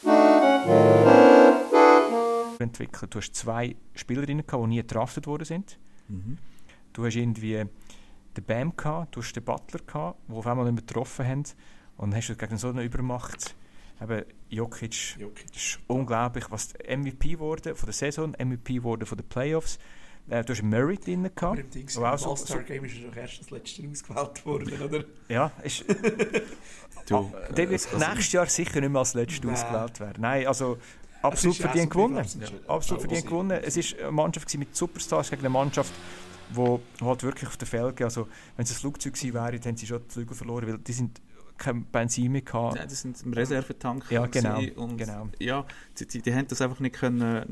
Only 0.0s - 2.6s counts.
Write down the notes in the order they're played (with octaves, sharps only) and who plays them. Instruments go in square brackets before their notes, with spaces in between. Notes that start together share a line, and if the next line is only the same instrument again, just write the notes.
[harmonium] A3 D4 D#4 F#4
C#4 F#5
A2 D#3 F#3 F4
B3 C#4 D4 E4 A#4 C5
D4 E4 F#4 G#4 A4 B4
A#3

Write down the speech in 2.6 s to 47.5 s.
entwickelt. Du hast zwei Spielerinnen gehabt, die nie gedraftet worden sind. Mhm. Du hast irgendwie den Bam gehabt, du hast den Butler gehabt, die auf einmal nicht mehr getroffen haben. Und dann hast du gegen so eine Übermacht, eben Jokic, Jokic. ist unglaublich, was MVP wurde von der Saison, MVP wurde von den Playoffs. Äh, du hast Murray drin Aber gehabt. im Dings, so- All-Star-Game ist er doch erst das letzte ausgewählt worden, oder? Ja, ist, Du, Ah, der wird also- nächstes Jahr sicher nicht mehr als letzter Nein. ausgewählt werden. Nein, also absolut verdient gewonnen. Ja, absolut verdient gewonnen. Es war eine Mannschaft mit Superstars gegen eine Mannschaft, wo halt wirklich auf der Felge, also wenn es ein Flugzeug gewesen wäre, dann hätten sie schon die Flügel verloren, weil die sind kein Benzin mehr gehabt. Ja, die sind im Reservetank. Ja, genau, Und genau. Ja, die, die, die haben das einfach nicht können.